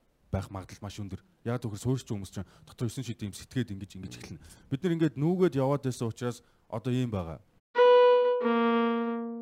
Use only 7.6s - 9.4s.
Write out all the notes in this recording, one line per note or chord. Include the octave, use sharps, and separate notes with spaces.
B4
A#3